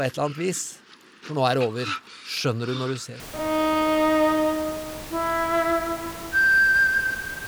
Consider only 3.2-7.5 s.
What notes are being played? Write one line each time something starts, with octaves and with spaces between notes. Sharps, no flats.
D#4
E4
G6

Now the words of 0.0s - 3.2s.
et eller annet vis. For nå er det over. Skjønner du når du ser